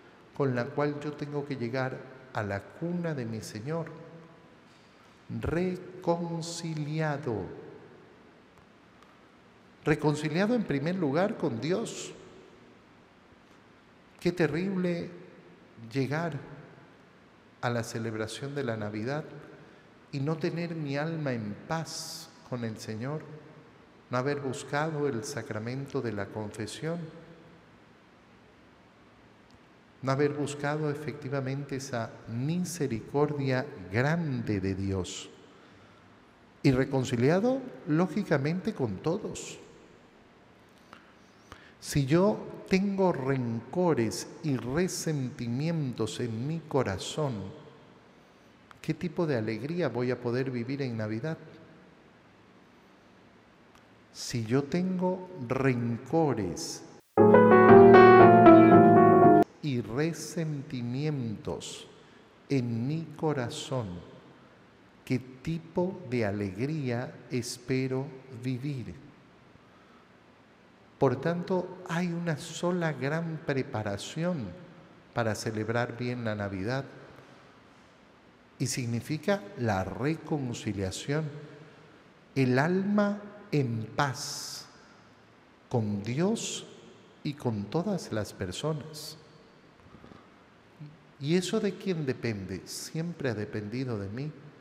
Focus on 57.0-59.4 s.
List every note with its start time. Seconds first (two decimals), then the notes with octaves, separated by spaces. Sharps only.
57.17 A2 F#3 A3 G#4
57.34 B4
57.51 F#4
57.68 A#2 G3 A#3 G4
57.94 F#4
58.19 A#2 F3 A3 F4
58.46 E4
58.71 A2 E3 G3 A#3 F4
58.96 F#4
59.13 F#4
59.22 D#3 G#3 F4